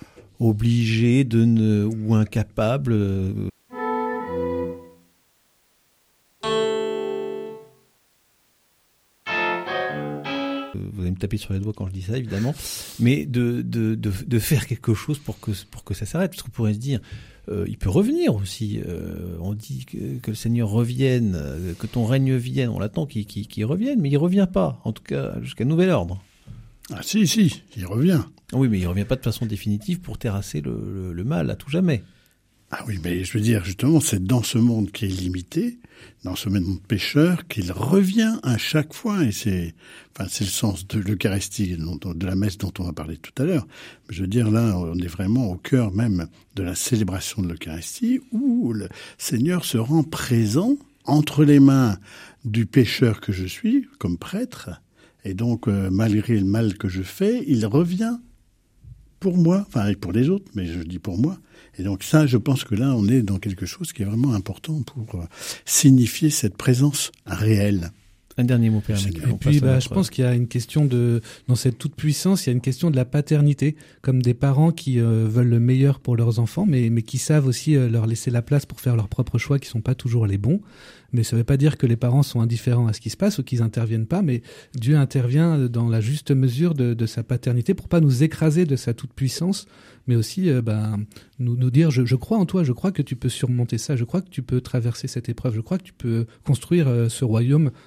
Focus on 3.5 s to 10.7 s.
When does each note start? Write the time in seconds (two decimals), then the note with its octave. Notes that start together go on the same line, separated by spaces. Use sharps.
3.72 B3 A4
4.22 F2 B4
6.44 D3 F3 A3 G4
9.27 F3 A3 D#4 F4 A4
9.66 F#4 C5 C#5 D#5
9.90 D2
10.25 C#4 E4 G#4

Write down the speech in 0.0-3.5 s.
obligé de ne, ou incapable, euh,